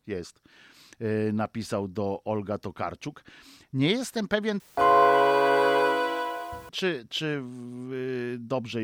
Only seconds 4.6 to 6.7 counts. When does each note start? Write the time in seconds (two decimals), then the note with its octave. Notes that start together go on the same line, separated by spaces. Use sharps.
4.77 C#3 E4 B4 F5 C6